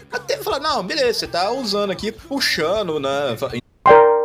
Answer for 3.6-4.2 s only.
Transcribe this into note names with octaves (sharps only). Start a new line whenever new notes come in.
A#4 D5 G5 C6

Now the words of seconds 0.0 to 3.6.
até falar, não, beleza, você tá usando aqui, puxando na,